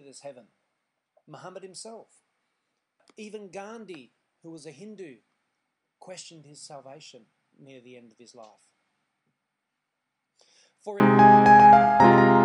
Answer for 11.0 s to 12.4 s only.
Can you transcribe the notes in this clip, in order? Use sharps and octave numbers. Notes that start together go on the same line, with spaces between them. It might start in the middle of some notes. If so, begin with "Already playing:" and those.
Already playing: C3 G#3 D#4
G#5
G#5
G#5
F5
C3 G#3 F4 A#5
A#5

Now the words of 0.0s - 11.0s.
this heaven. Muhammad himself. Even Gandhi, who was a Hindu, questioned his salvation near the end of his life. For